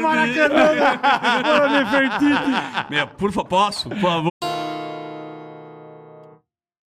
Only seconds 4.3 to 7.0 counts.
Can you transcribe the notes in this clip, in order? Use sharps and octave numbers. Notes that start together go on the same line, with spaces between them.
B2 D#3 A3 F4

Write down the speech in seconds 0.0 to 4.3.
Maracanã. Bora, Nefertiti. Meu, por favor, posso? Por favor.